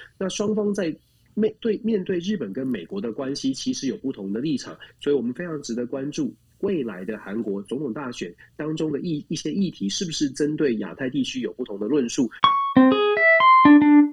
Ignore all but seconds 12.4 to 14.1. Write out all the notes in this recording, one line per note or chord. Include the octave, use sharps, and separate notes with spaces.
C#6
C4
G#4
E5
C6
D4
D4